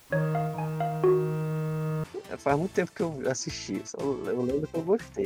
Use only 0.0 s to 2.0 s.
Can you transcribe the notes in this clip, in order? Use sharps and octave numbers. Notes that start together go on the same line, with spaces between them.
D#3 C#5
F5
D#3 G#5
F5
F#4